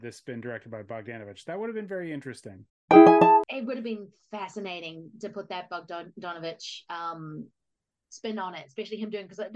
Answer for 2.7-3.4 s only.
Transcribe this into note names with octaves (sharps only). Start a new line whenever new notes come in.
E4 G#4 B4 G5
G#5
A5